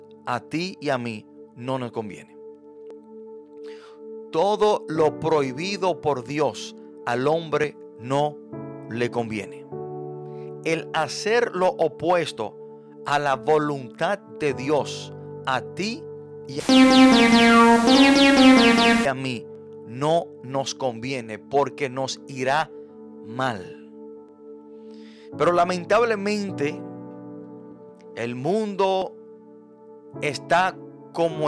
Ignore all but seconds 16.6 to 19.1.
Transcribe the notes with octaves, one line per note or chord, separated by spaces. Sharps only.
C4
C4
A#3
A#3
C4
C#4
C#4
C4
A#3
A#3